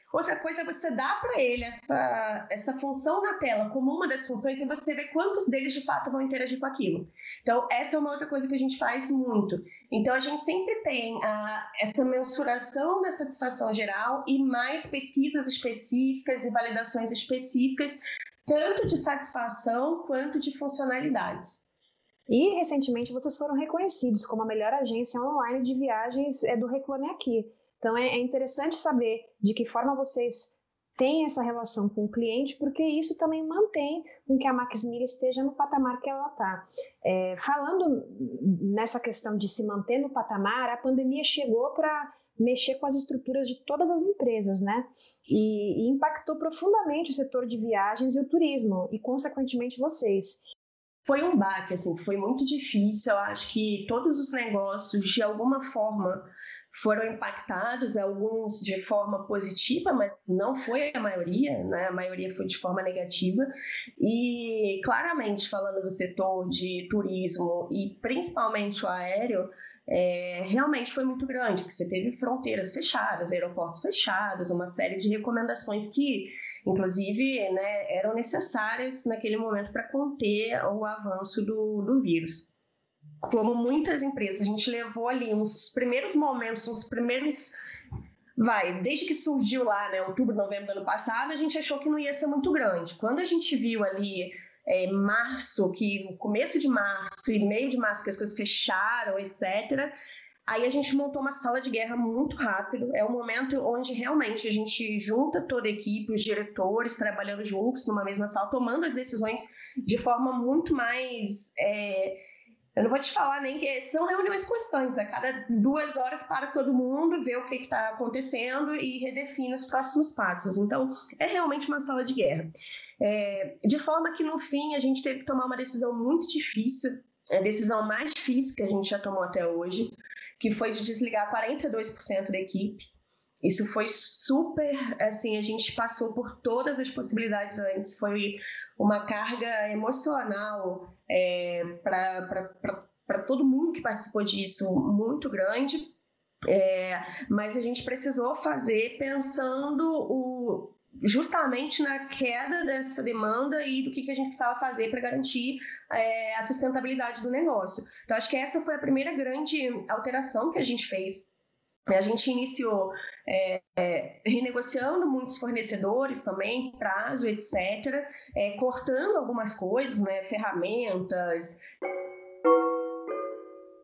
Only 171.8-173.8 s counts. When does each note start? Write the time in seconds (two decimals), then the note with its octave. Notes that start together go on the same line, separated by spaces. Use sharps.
171.82 F#4 C#5 G5
172.45 E4 B4 F#5 C#6
173.08 F#4 A4 C#5